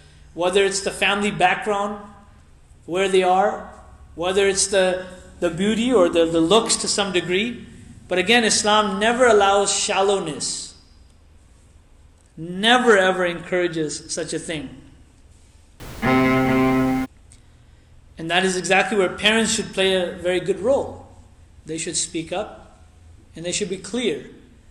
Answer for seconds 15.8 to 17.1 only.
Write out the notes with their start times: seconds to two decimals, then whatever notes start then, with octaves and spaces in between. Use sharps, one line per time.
16.02 C3
16.45 C3